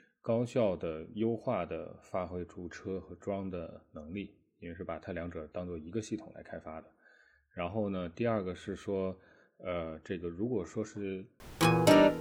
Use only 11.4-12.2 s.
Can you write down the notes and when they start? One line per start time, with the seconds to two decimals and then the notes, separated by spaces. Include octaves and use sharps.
11.61 E2 A#2 G#5
11.87 G3 D4 D#4 A4 A#4